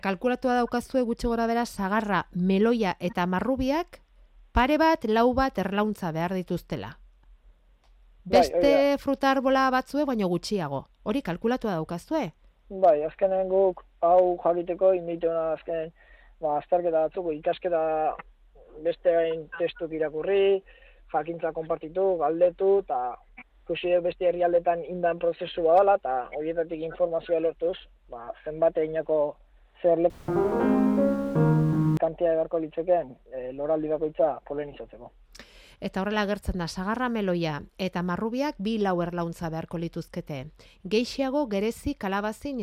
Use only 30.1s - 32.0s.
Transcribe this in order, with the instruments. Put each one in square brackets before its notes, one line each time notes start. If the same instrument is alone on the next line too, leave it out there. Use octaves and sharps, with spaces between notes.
[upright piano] F3
G3
G#3
A#3
[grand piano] G#3 [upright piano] C4
[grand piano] C#4
[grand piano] D#3 [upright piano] A#3
[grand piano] D#3